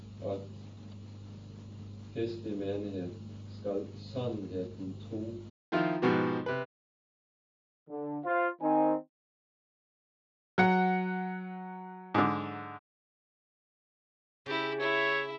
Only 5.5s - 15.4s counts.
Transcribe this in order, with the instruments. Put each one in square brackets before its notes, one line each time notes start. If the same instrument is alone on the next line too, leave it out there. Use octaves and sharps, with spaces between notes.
[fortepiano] D#3 F3 E4 F4
G#2 B2 F3 B3 F#4 G4
C3 B4
[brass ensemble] D3
F4 C5 F5
D#3 C4 D#4 G#5
[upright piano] F#3 F#5
[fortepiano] G#2 D3
[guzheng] C#3 [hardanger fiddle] E4 G4
[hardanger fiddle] E4 E5 [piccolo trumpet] C#5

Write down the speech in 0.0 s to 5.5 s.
at Kristi menighet skal sannheten tro